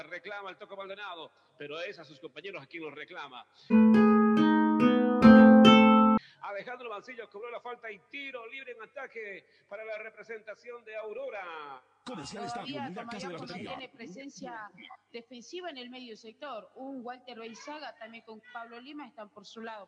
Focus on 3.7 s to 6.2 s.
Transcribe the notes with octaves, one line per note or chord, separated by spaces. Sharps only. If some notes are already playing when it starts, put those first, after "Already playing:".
Already playing: A3 B4
G#4
D#4
B3
A3 C4
A4